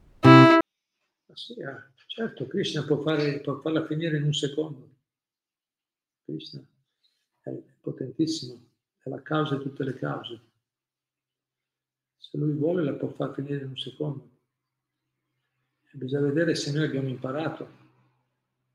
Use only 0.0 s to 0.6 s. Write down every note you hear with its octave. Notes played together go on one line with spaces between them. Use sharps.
C3 E4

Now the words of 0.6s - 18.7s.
Sì, ah, certo, Krishna può, fare, può farla finire in un secondo. Krishna è potentissimo, è la causa di tutte le cause. Se lui vuole la può far finire in un secondo bisogna vedere se noi abbiamo imparato